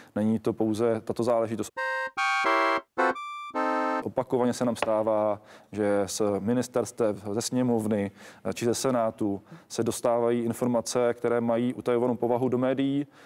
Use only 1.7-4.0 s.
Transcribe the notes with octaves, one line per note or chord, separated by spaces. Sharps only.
C5 A#5
G5 C#6 D#6 F6
E4 G4 A#4 C#5 E5 C6
C4 F4 F#4 A4 B4 C5
D6
C4 D#4 A4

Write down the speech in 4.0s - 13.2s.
Opakovaně se nám stává, že z ministerstev, ze sněmovny či ze senátu se dostávají informace, které mají utajovanou povahu do médií,